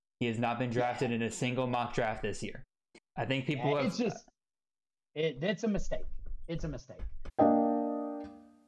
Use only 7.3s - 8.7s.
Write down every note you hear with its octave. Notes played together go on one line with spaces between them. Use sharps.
A#3 D4 D5 D#5 G5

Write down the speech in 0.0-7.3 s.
He has not been drafted in a single mock draft this year. I think people Yeah, have. it's just it, it's a mistake. It's a mistake.